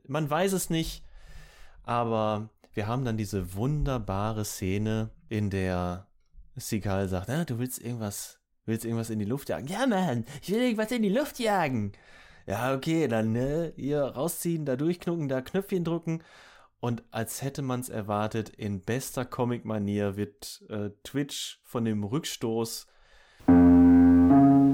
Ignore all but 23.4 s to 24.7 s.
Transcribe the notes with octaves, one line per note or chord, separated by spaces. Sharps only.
F2
C#3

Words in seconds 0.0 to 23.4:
Man weiß es nicht. Aber wir haben dann diese wunderbare Szene, in der Seagal sagt, na, du willst irgendwas, willst irgendwas in die Luft jagen? Ja, Mann, ich will irgendwas in die Luft jagen. Ja, okay, dann ne, hier rausziehen, da durchknucken, da Knöpfchen drücken. Und als hätte man's erwartet, in bester Comic-Manier wird äh, Twitch von dem Rückstoß,